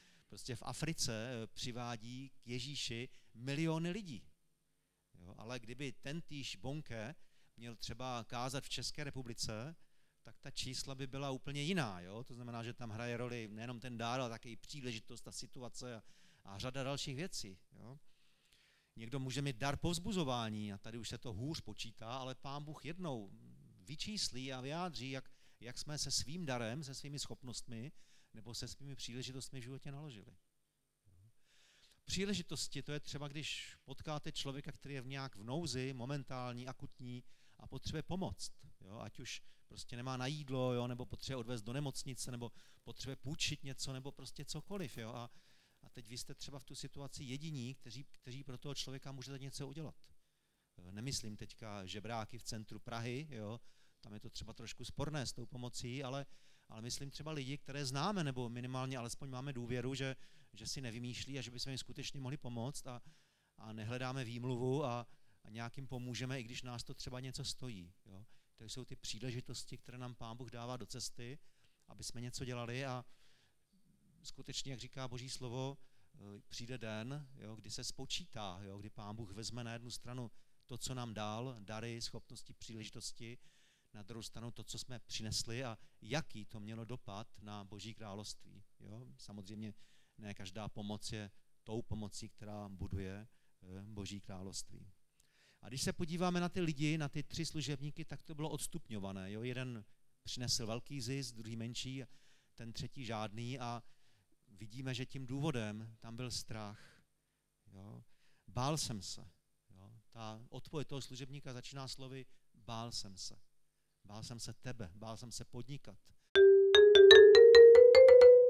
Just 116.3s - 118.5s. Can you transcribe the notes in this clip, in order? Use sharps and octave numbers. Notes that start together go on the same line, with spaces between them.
G4
G#4
G4
A4
G#4
A#4
A#4
B4
C5
B4
B4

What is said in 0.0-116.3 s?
prostě v Africe eh, přivádí k Ježíši miliony lidí. Jo? Ale kdyby ten týž Bonke měl třeba kázat v České republice, tak ta čísla by byla úplně jiná. Jo? To znamená, že tam hraje roli nejenom ten dár, ale také i příležitost, ta situace a, a řada dalších věcí. Jo? Někdo může mít dar povzbuzování a tady už se to hůř počítá, ale pán Bůh jednou vyčíslí a vyjádří, jak, jak jsme se svým darem, se svými schopnostmi nebo se svými příležitostmi v životě naložili. Příležitosti, to je třeba, když potkáte člověka, který je v nějak v nouzi, momentální, akutní a potřebuje pomoct. Jo? Ať už prostě nemá na jídlo, jo? nebo potřebuje odvést do nemocnice, nebo potřebuje půjčit něco, nebo prostě cokoliv. Jo? A, a teď vy jste třeba v tu situaci jediní, kteří, kteří pro toho člověka můžete něco udělat. Nemyslím teďka žebráky v centru Prahy, jo? tam je to třeba trošku sporné s tou pomocí, ale, ale myslím třeba lidi, které známe, nebo minimálně alespoň máme důvěru, že, že si nevymýšlí a že bychom jim skutečně mohli pomoct a, a nehledáme výmluvu a, a nějakým pomůžeme, i když nás to třeba něco stojí. Jo? To jsou ty příležitosti, které nám Pán Bůh dává do cesty, aby jsme něco dělali a skutečně, jak říká Boží slovo, eh, přijde den, jo, kdy se spočítá, jo, kdy Pán Bůh vezme na jednu stranu to, co nám dal, dary, schopnosti, příležitosti, na druhou stranu to, co jsme přinesli a jaký to mělo dopad na Boží království. Jo? Samozřejmě ne každá pomoc je tou pomocí, která buduje eh, Boží království. A když se podíváme na ty lidi, na ty tři služebníky, tak to bylo odstupňované. Jo? Jeden přinesl velký zisk, druhý menší, ten třetí žádný a vidíme, že tím důvodem tam byl strach. Jo? Bál jsem se. Jo? Ta odpověď toho služebníka začíná slovy bál jsem se. Bál jsem se tebe, bál jsem se podnikat,